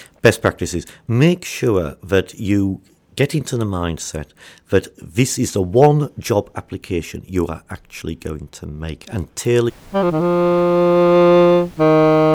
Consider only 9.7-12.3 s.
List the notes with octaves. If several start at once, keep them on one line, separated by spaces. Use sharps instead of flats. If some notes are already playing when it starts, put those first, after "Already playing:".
G3
F3
D#3
F3
D#3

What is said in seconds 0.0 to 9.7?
Best practices. Make sure that you get into the mindset that this is the one job application you are actually going to make and tailor